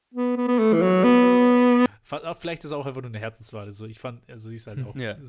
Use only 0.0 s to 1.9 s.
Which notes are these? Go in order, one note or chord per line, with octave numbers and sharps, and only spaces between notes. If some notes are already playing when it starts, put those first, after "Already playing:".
B3
B3
B3
A3
E3
F#3
B3